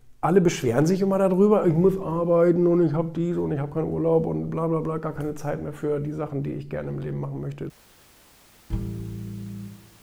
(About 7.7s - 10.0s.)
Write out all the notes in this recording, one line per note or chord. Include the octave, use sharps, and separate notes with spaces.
A1 G3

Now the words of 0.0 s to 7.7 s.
alle beschweren sich immer darüber, ich muss arbeiten und ich habe dies und ich habe keinen Urlaub und bla bla bla, gar keine Zeit mehr für die Sachen, die ich gerne im Leben machen möchte.